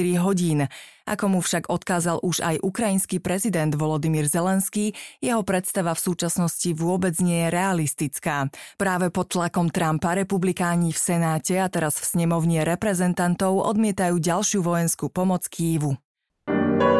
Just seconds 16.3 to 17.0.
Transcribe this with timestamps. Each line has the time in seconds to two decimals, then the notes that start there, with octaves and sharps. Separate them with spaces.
16.48 F#2 D#3 G3 A#3 D4
16.80 B4 C#5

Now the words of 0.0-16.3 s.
hodín. Ako mu však odkázal už aj ukrajinský prezident Volodymyr Zelenský, jeho predstava v súčasnosti vôbec nie je realistická. Práve pod tlakom Trumpa republikáni v Senáte a teraz v snemovni reprezentantov odmietajú ďalšiu vojenskú pomoc Kývu.